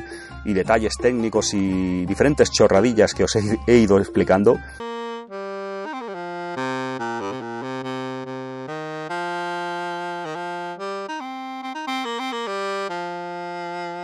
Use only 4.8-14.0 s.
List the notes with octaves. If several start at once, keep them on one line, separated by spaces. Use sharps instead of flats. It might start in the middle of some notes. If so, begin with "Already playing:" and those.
Already playing: A#3
G3
D#4
C4
A#3
G3
F3
C3
A#2
G2
C3
A#2
C3
C3
C3
D#3
F3
D#3
F3
G3
D#4
C4
C4
D#4
C4
A#3
C4
A#3
G3
F3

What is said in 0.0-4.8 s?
y detalles técnicos y diferentes chorradillas que os he, ido explicando,